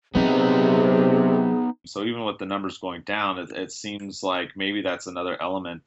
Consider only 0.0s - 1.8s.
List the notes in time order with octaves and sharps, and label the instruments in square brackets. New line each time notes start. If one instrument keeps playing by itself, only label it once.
[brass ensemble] C3 [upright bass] F#3 C4 [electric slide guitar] B3 D#4 [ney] G#4